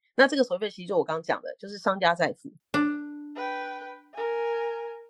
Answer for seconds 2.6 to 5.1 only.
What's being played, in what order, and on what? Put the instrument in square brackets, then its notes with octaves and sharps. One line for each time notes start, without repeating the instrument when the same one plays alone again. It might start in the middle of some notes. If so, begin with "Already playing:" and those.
[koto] D4
[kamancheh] B4 G5
A#4 G#5